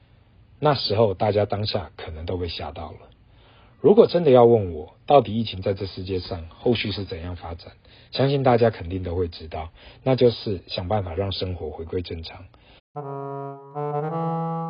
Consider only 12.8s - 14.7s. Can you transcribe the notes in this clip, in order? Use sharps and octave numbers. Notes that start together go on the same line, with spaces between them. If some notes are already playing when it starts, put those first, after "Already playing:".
D3
C#3
D3
D3
D#3
E3